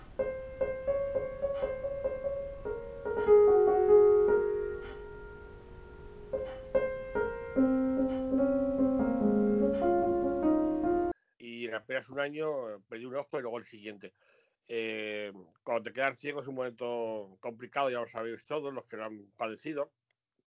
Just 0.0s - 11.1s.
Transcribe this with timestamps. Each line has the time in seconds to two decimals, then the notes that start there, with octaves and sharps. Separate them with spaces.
0.19 C5
0.61 C5
0.87 C#5
1.15 C5
1.42 C#5
1.62 C5
1.83 C#5
2.04 C5
2.24 C#5
2.65 A#4
3.05 A#4
3.17 A#4
3.27 G#4
3.47 F#4
3.67 F#4
3.88 G#4
4.28 A#4
6.33 C5
6.75 C5
7.15 A#4
7.56 C4
7.97 C4
8.31 C4
8.38 C#4
8.78 C4
8.99 A#3
9.21 G#3
9.61 C#4
9.82 F4
10.02 F4
10.22 C#4
10.43 D#4
10.83 F4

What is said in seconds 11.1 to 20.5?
y en apenas un año perdí un ojo y luego el siguiente. Eh, cuando te quedas ciego es un momento complicado, ya lo sabéis todos los que lo han padecido.